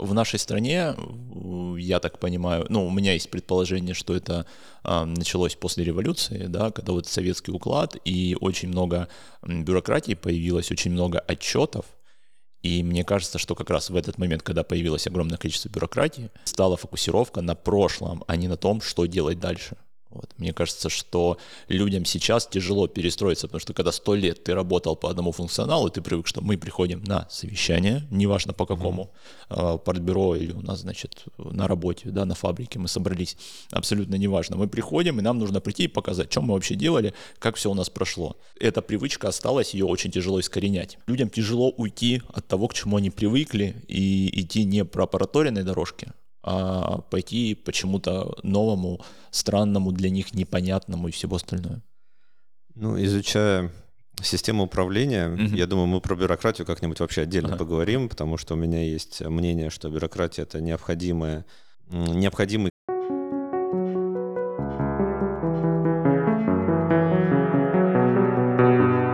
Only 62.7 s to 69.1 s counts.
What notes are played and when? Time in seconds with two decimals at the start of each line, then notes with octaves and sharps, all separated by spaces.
62.89 F#4
63.10 C#4
63.32 C#4
63.53 F#4
63.73 F#3
63.95 F#4
64.15 B4
64.36 B4
64.58 C#2
64.79 C#2
64.99 G3
65.21 G3
65.43 E3
65.64 E3
65.85 E3
66.05 C#3
66.27 A3
66.47 F#2
66.68 E3
66.90 E3
67.12 F#3
67.31 C#3
67.54 C#3
67.74 F#3
67.95 B2
68.16 G3
68.37 B2
68.59 B2
68.80 G2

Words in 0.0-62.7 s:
в нашей стране, я так понимаю, ну, у меня есть предположение, что это э, началось после революции, да, когда вот советский уклад, и очень много бюрократии появилось, очень много отчетов, и мне кажется, что как раз в этот момент, когда появилось огромное количество бюрократии, стала фокусировка на прошлом, а не на том, что делать дальше. Вот. Мне кажется, что людям сейчас тяжело перестроиться, потому что когда сто лет ты работал по одному функционалу, ты привык, что мы приходим на совещание, неважно по какому, mm-hmm. партбюро или у нас, значит, на работе, да, на фабрике мы собрались, абсолютно неважно. Мы приходим, и нам нужно прийти и показать, что мы вообще делали, как все у нас прошло. Эта привычка осталась, ее очень тяжело искоренять. Людям тяжело уйти от того, к чему они привыкли, и идти не по проторенной дорожке, а пойти почему-то новому, странному, для них непонятному и всего остальное. Ну, изучая систему управления, угу. я думаю, мы про бюрократию как-нибудь вообще отдельно ага. поговорим, потому что у меня есть мнение, что бюрократия это необходимая необходимый